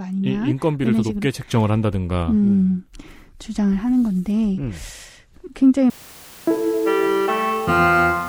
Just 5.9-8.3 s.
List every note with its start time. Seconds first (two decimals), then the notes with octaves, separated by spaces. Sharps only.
6.47 E4 A4
6.86 G3
7.28 A3 G5
7.67 E2 F3 B3 G5